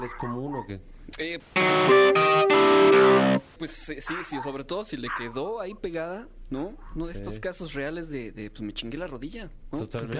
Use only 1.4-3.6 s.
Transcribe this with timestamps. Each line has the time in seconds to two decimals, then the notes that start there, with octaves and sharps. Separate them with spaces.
1.57 D#3 F#3
1.89 C4 G4 D5
2.16 D#5 G5
2.51 D4 E4
2.93 C2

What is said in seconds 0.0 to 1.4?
es común o qué? Eh,